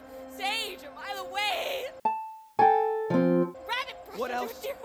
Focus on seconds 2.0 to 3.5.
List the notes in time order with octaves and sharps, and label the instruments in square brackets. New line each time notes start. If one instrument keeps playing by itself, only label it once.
[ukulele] A5
[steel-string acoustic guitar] A4 [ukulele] G5 G#5
[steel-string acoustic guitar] F3 C4